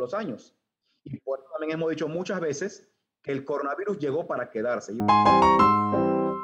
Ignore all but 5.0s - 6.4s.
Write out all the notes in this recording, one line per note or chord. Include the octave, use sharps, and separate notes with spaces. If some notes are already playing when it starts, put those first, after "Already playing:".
Already playing: G#2
G#5 C6
E3 G3 C4 G#5 C6
A#5 C#6
G#2 C6 E6
E3 G3 C4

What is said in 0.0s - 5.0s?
los años. Y por eso también hemos dicho muchas veces que el coronavirus llegó para quedarse y